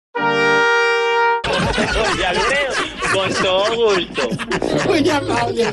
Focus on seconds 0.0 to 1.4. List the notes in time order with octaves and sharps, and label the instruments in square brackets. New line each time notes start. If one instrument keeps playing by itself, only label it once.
[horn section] D3 G3 A#3 D4 G4 A#4